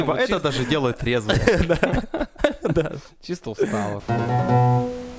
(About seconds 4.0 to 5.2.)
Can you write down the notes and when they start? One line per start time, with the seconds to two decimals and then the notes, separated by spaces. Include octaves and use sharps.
4.08 A#2
4.18 A#2
4.29 B2
4.39 F#2
4.49 B2